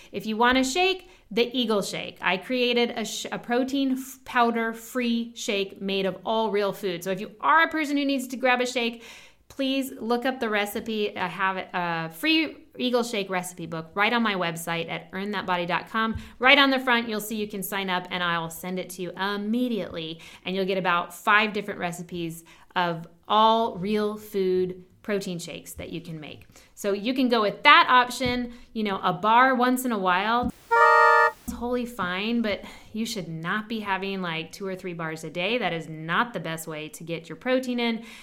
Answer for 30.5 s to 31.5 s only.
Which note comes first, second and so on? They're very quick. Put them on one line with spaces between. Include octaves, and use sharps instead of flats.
A#4 D5 D#5 A5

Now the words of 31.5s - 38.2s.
totally fine, but you should not be having like two or three bars a day. That is not the best way to get your protein in.